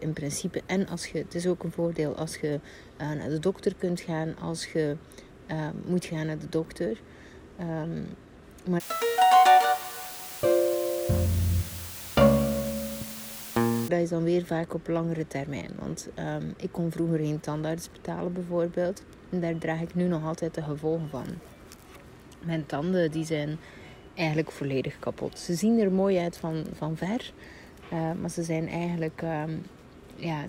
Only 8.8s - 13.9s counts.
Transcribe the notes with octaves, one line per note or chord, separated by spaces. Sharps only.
E5
A#4
F#5 A#5
C#5 F#5 C6
F#4 D5 A5 A#5
A#4 D5 F#5
F4 C5 D5
A1 F2 A3
C#2 A3 C#5 D5 F5 C#6
A#2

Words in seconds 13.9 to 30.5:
dat is dan weer vaak op langere termijn. Want ik kon vroeger geen tandarts betalen bijvoorbeeld. En daar draag ik nu nog altijd de gevolgen van. Mijn tanden die zijn eigenlijk volledig kapot. Ze zien er mooi uit van, van ver... Uh, maar ze zijn eigenlijk, um, ja,